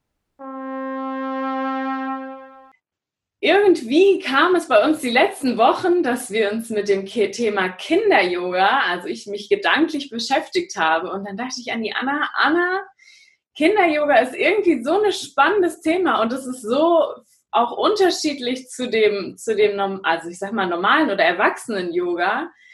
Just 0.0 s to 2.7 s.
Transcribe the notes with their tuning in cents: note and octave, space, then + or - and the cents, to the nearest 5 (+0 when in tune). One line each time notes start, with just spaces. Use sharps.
C4 +25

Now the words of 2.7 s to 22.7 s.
irgendwie kam es bei uns die letzten Wochen, dass wir uns mit dem Thema Kinder-Yoga, also ich mich gedanklich beschäftigt habe. Und dann dachte ich an die Anna, Anna, Kinder-Yoga ist irgendwie so ein spannendes Thema und es ist so auch unterschiedlich zu dem, zu dem, also ich sag mal, normalen oder erwachsenen Yoga,